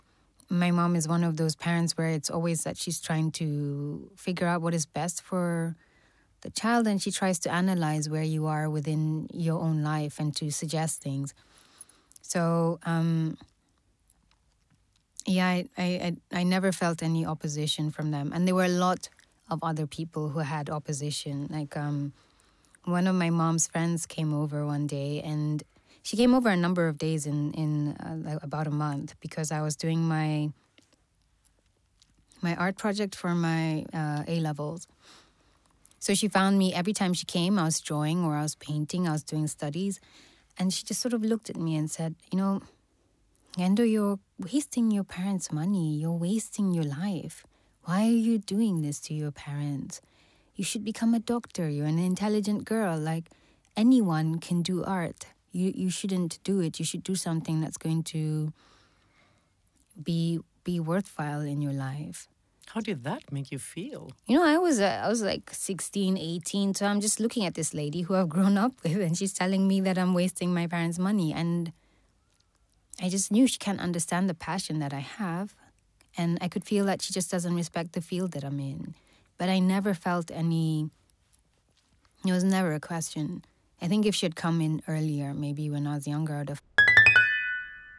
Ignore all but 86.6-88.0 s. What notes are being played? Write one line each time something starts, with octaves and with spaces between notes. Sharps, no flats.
G#6
B6
A6
D#7
F#6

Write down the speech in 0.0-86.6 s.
my mom is one of those parents where it's always that she's trying to figure out what is best for the child and she tries to analyze where you are within your own life and to suggest things. So um, yeah, I, I I never felt any opposition from them, and there were a lot of other people who had opposition. Like um, one of my mom's friends came over one day, and she came over a number of days in in uh, about a month because I was doing my my art project for my uh, A levels. So she found me every time she came. I was drawing or I was painting. I was doing studies, and she just sort of looked at me and said, "You know, Ngendo, you're wasting your parents' money. You're wasting your life. Why are you doing this to your parents? You should become a doctor. You're an intelligent girl. Like anyone can do art. You you shouldn't do it. You should do something that's going to be be worthwhile in your life." How did that make you feel? You know, I was uh, I was like 16, 18, so I'm just looking at this lady who I've grown up with and she's telling me that I'm wasting my parents' money and I just knew she can't understand the passion that I have and I could feel that she just doesn't respect the field that I'm in. But I never felt any it was never a question. I think if she had come in earlier, maybe when I was younger, I'd have